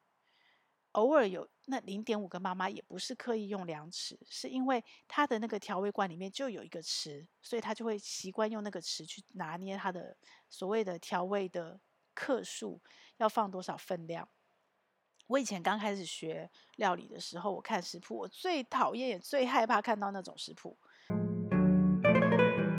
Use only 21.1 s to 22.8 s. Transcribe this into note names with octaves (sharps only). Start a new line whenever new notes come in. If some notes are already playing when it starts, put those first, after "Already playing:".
Already playing: A2 F3 G#3
D#2 D3 F#3
A#2 F3 A3 D5
C5
C#5
A#4
B4
E3 G3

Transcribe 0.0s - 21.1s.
偶尔有那零点五个妈妈也不是刻意用量尺，是因为她的那个调味罐里面就有一个匙，所以她就会习惯用那个匙去拿捏她的所谓的调味的克数，要放多少分量。我以前刚开始学料理的时候，我看食谱，我最讨厌也最害怕看到那种食谱，